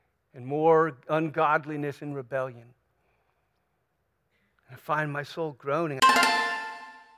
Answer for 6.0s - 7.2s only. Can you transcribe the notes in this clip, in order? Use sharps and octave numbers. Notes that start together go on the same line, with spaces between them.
C5
A5
F5
A5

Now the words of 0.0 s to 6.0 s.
and more ungodliness and rebellion. I find my soul groaning.